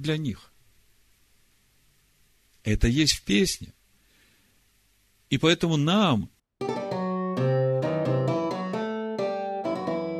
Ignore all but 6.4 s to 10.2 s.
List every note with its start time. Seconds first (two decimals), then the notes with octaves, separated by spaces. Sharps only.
6.61 G4
6.69 A4
6.76 G3 G4
6.91 F#3 F#4
7.37 C3 C4
7.82 F#2 D#3 E3 D#4
8.05 C3 C4
8.27 E3 E4
8.51 F#3 F#4
8.73 A3 A4
9.18 G3 G4
9.64 F#2 E3 E4
9.75 F#4
9.87 E3 E4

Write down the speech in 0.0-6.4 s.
для них. Это есть в песне. И поэтому нам